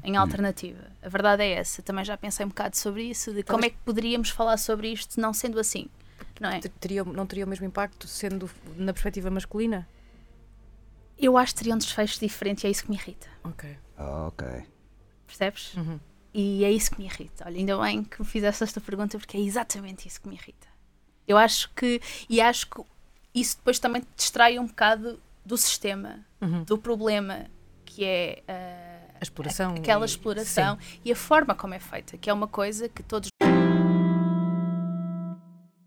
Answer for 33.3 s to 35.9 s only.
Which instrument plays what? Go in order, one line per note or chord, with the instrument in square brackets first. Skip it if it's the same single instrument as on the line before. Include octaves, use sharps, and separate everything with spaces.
[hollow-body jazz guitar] F3 G3 C4 D#4 E4 G4